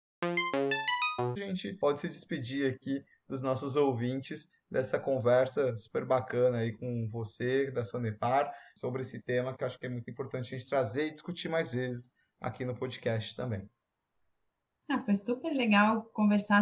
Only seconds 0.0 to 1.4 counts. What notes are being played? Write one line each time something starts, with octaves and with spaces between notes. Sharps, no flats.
F3
C6
C#3
A5
B5
D#6
B2